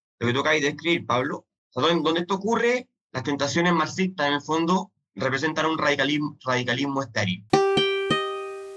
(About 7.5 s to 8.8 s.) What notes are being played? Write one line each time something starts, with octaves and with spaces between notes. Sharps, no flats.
G4
G5
D#5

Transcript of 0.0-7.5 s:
lo que toca ahí describir, Pablo, donde, esto ocurre, las tentaciones marxistas en el fondo representan un radicalismo, radicalismo estéril.